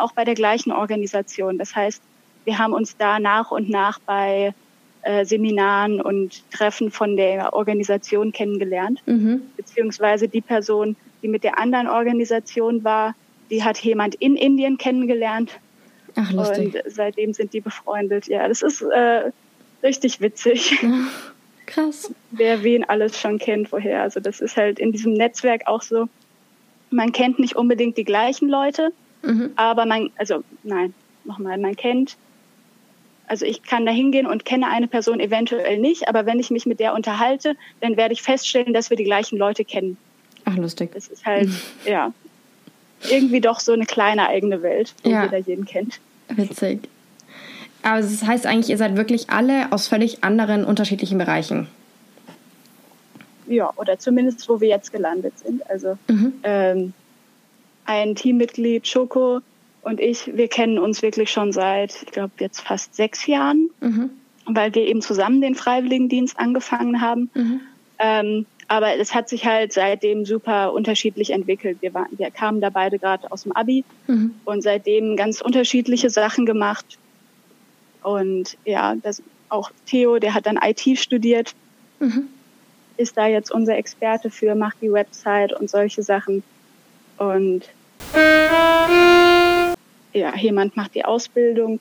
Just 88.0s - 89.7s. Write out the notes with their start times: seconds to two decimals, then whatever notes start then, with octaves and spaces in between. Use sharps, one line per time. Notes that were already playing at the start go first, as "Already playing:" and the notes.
88.14 D#4
88.50 E4
88.88 F4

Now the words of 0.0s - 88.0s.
auch bei der gleichen Organisation. Das heißt, wir haben uns da nach und nach bei äh, Seminaren und Treffen von der Organisation kennengelernt. Mhm. Beziehungsweise die Person, die mit der anderen Organisation war, die hat jemand in Indien kennengelernt. Ach, lustig. Und seitdem sind die befreundet. Ja, das ist äh, richtig witzig. Krass. Wer wen alles schon kennt, woher. Also das ist halt in diesem Netzwerk auch so. Man kennt nicht unbedingt die gleichen Leute, mhm. aber man, also nein, nochmal, man kennt also ich kann da hingehen und kenne eine Person eventuell nicht, aber wenn ich mich mit der unterhalte, dann werde ich feststellen, dass wir die gleichen Leute kennen. Ach, lustig. Das ist halt, ja, irgendwie doch so eine kleine eigene Welt, wo ja. jeder jeden kennt. Witzig. Aber das heißt eigentlich, ihr seid wirklich alle aus völlig anderen, unterschiedlichen Bereichen. Ja, oder zumindest, wo wir jetzt gelandet sind. Also mhm. ähm, ein Teammitglied, Choco, und ich, wir kennen uns wirklich schon seit, ich glaube, jetzt fast sechs Jahren, mhm. weil wir eben zusammen den Freiwilligendienst angefangen haben. Mhm. Ähm, aber es hat sich halt seitdem super unterschiedlich entwickelt. Wir, waren, wir kamen da beide gerade aus dem Abi mhm. und seitdem ganz unterschiedliche Sachen gemacht. Und ja, das, auch Theo, der hat dann IT studiert. Mhm. Ist da jetzt unser Experte für, macht die Website und solche Sachen. Und